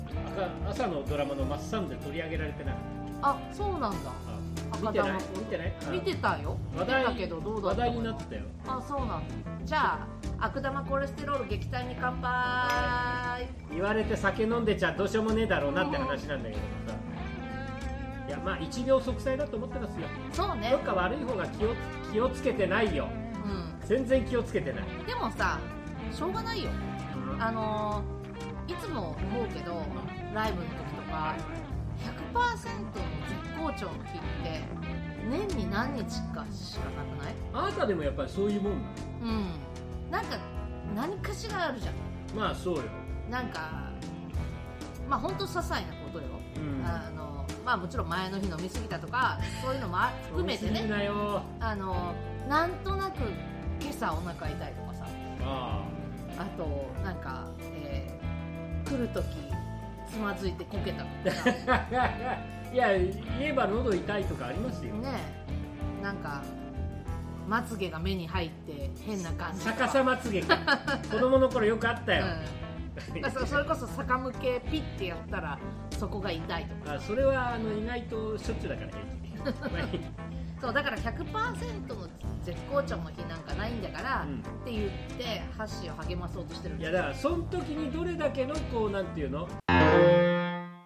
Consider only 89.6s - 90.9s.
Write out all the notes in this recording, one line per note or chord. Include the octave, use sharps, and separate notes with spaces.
F2
D#3
F3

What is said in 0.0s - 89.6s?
赤朝のドラマのマッサンで取り上げられてなかっあそうなんだ。見赤てない？見てない？見てたよ。見て話題たけどどうだ話った題になってたよ。あそうなんだ。じゃあ悪玉コレステロール撃退に乾杯。言われて酒飲んでちゃどうしようもねえだろうなって話なんだけどさ。いやまあ一秒息災だと思ってますよ。そうね。どっか悪い方が気を気をつけてないよ。う全然気をつけてない、んでもさしょうがないよ。あのーいつも思うけどライブの時とか 100%の 絶好調の日って年に何日かしかなくない？あなたでもやっぱりそういうもんなうんなんか何かしらあるじゃん。のまあそうよ、なんかまあ本当些細なことよ、うん、あのまあもちろん前の日飲み過ぎたとかそういうのもあ含めてね。あのなんとなく今朝お腹痛いとかさ。あ。あとなんか、えー来る時つまずいてこけたとか。いや言えば喉痛いとかありますよ、ねえ。なんかまつげが目に入って変な感じ。逆さまつげか。子供の頃よくあったよ、うん、それこそ逆向けピッてやったらそこが痛いとか。あそれはあの意外としょっちゅうだから平気 そうだから100%の 絶好調の日なんかないんだから、うん。って言ってハッシーを励まそうとしてるんいですやだからその時にどれだけのこうなんていうの？